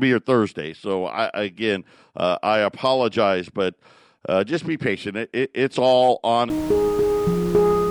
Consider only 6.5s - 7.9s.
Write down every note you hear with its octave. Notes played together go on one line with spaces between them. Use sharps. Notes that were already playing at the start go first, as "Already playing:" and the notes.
Already playing: D#4
G#4
G#4
F3
G#4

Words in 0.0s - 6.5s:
be here Thursday. So I, again, uh, I apologize, but just be patient. It, it, it's all on